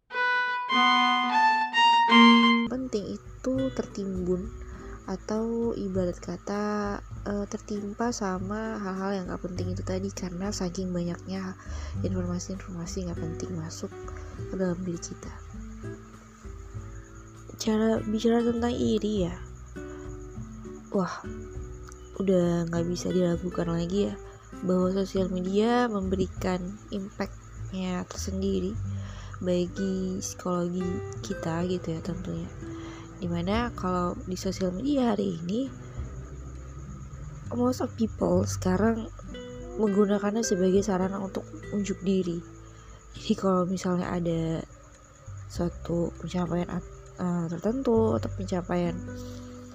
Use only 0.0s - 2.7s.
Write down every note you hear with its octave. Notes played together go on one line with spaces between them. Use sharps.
B4
B3 C6
A5
A#5
A#3 C6